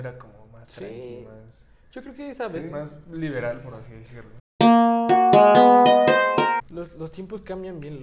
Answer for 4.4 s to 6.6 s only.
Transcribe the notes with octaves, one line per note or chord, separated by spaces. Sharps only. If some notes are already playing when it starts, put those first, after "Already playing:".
A#3
F#4
G#3
B3
D#5
C5
A#4